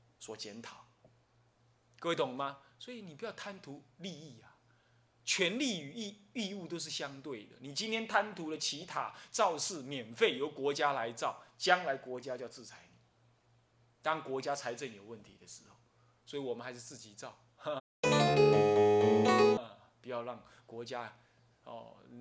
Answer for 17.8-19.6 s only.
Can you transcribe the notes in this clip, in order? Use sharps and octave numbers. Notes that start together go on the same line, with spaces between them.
D2 B4
D4
F4
D2
G#4
G#2
G#2
A2
B3 F#4
G#4